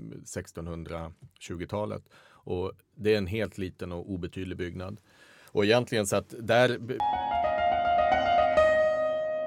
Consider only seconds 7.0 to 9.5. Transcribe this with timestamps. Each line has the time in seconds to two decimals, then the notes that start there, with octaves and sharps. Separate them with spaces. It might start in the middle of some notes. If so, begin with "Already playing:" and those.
Already playing: F#5 G#5 A#5
7.13 F#5
7.31 F5
7.44 D#5
7.58 F5
7.72 F#5
7.85 F5
7.98 D#5
8.12 F#5
8.26 F5
8.38 D#5
8.57 D#5